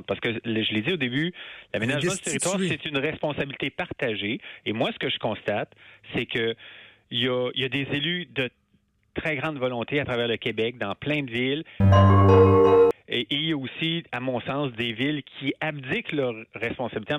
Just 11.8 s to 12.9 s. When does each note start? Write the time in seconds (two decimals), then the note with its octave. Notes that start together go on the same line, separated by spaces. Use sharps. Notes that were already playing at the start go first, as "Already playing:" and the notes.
Already playing: G2
11.92 D5 F5 C6
12.10 G4
12.28 A#4 F5 A5 C6
12.46 G4
12.64 A#4 F5 A5 C6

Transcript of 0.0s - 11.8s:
Parce que je l'ai dit au début, l'aménagement du territoire, c'est une responsabilité partagée. Et moi, ce que je constate, c'est que il y a, y a des élus de très grande volonté à travers le Québec, dans plein de villes.